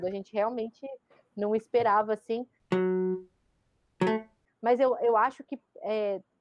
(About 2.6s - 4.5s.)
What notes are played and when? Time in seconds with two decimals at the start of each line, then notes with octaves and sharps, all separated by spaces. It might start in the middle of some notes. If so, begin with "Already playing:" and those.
2.72 F#3
4.01 F#3
4.07 A3